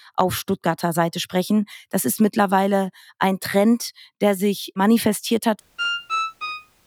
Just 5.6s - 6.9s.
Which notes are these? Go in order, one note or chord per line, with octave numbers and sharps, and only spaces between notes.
F6
E6
D#6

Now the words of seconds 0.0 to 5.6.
auf Stuttgarter Seite sprechen. Das ist mittlerweile ein Trend, der sich manifestiert hat.